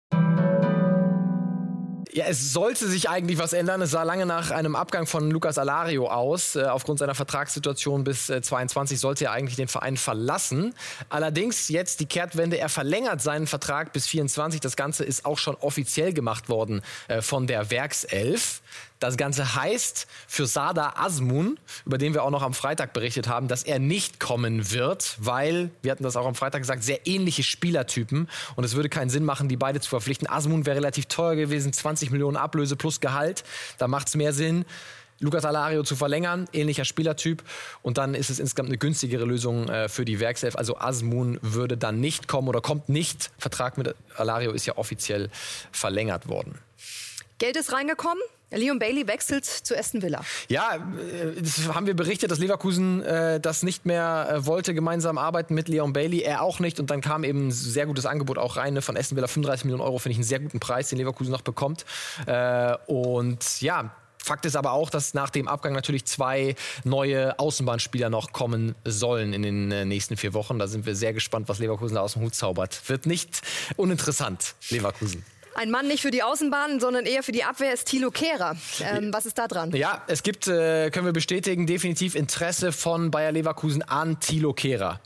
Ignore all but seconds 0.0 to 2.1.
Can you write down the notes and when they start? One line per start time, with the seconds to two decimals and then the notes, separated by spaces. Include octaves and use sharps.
0.12 E3 G3
0.37 F#3 A3
0.62 G3 B3